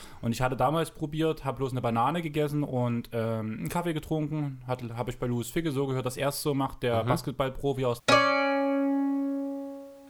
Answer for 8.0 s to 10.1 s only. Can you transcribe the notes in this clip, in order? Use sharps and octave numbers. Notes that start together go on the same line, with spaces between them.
C#4 D5